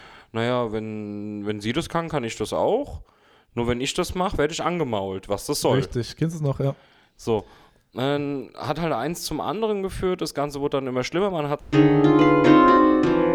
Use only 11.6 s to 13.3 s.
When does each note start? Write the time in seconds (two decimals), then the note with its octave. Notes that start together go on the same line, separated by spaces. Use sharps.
11.73 D3 D#3 G#4 C#5
12.04 F4
12.19 B4 F5
12.44 C4 D#4 F4 C#5
12.68 F#4 D5
13.03 E3 F3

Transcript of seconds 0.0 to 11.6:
naja, wenn, wenn sie das kann, kann ich das auch. Nur wenn ich das mache, werde ich angemault, was das soll. Richtig, kennst du es noch, ja. So. Dann hat halt eins zum anderen geführt, das Ganze wurde dann immer schlimmer, man hat